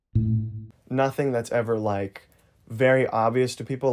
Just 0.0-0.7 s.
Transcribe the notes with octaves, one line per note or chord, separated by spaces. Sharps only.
A2